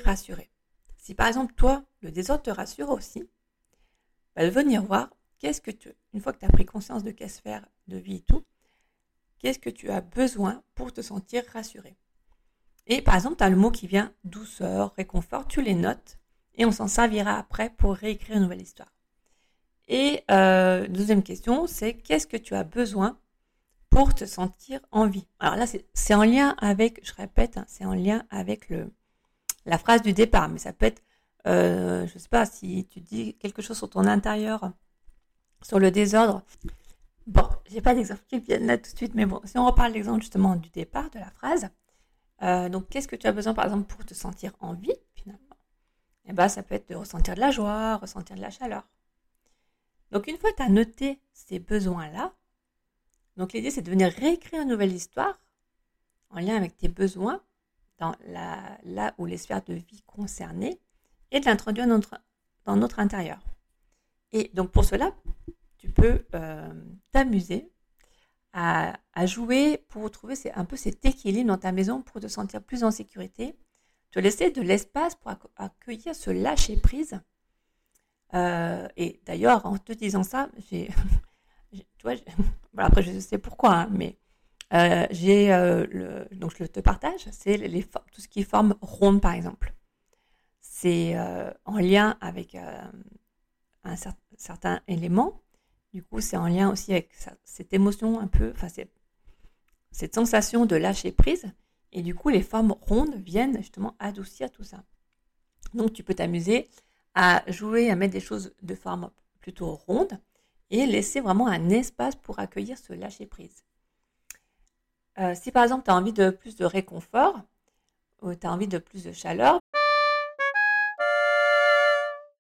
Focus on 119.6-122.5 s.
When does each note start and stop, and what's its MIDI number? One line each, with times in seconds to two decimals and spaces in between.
119.75 120.30 74
120.39 120.49 73
120.54 120.89 80
121.00 122.29 74
121.00 122.15 77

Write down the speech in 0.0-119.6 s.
rassuré? Si par exemple toi, le désordre te rassure aussi, bah, venir voir qu'est-ce que tu, une fois que tu as pris conscience de quelle sphère de vie et tout, Qu'est-ce que tu as besoin pour te sentir rassuré Et par exemple, tu as le mot qui vient douceur, réconfort, tu les notes et on s'en servira après pour réécrire une nouvelle histoire. Et euh, deuxième question, c'est qu'est-ce que tu as besoin pour te sentir en vie? Alors là, c'est en lien avec, je répète, hein, c'est en lien avec le, la phrase du départ, mais ça peut être, euh, je sais pas, si tu dis quelque chose sur ton intérieur, sur le désordre, Bon, j'ai pas d'exemple qui viennent là tout de suite, mais bon, si on reparle l'exemple justement du départ de la phrase, euh, donc qu'est-ce que tu as besoin par exemple pour te sentir en vie finalement? Eh ben, ça peut être de ressentir de la joie, ressentir de la chaleur. Donc une fois que tu as noté ces besoins-là, donc l'idée c'est de venir réécrire une nouvelle histoire en lien avec tes besoins dans la, là où les sphères de vie concernées et de l'introduire dans notre, dans notre intérieur. Et donc pour cela, tu peux euh, t'amuser à, jouer pour trouver un peu cet équilibre dans ta maison pour te sentir plus en sécurité, te laisser de l'espace pour accueillir ce lâcher prise. Euh, et d'ailleurs, en te disant ça, j'ai, après je sais pourquoi, hein, mais euh, j'ai le, donc je te partage, c'est les, tout ce qui forme ronde par exemple. C'est en lien avec un certain élément. Du coup, c'est en lien aussi avec cette émotion un peu, enfin, cette sensation de lâcher prise. Et du coup, les formes rondes viennent justement adoucir tout ça. Donc, tu peux t'amuser à jouer, à mettre des choses de forme plutôt ronde et laisser vraiment un espace pour accueillir ce lâcher prise. Euh, si par exemple tu as envie de plus de réconfort ou tu as envie de plus de chaleur,